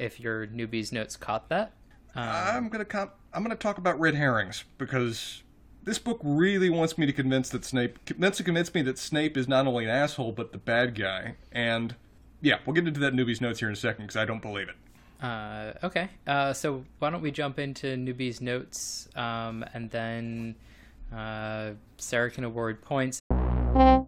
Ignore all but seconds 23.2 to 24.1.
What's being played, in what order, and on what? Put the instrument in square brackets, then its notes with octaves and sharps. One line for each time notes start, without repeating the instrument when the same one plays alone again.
[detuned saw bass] B1
[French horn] C4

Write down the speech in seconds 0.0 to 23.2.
if your newbie's notes caught that. Um, I'm gonna comp- I'm gonna talk about red herrings because this book really wants me to convince that Snape wants to convince me that Snape is not only an asshole but the bad guy. And yeah, we'll get into that newbie's notes here in a second because I don't believe it. Uh, okay, uh, so why don't we jump into newbie's notes um, and then uh, Sarah can award points,